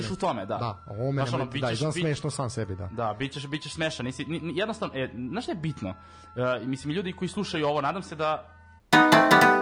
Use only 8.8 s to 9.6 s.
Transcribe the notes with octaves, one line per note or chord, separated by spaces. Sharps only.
B3 D#4
A3 C4
G3 B3
B3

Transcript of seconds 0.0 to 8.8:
vidiš u tome, da. Da, ovo mene, Znaš, ono, da, bićeš- izgledam bit- smešno sam sebi, da. Da, bit ćeš, bit ćeš smešan. Nisi, ni, ni- jednostavno, e, znaš šta je bitno? E, mislim, ljudi koji slušaju ovo, nadam se da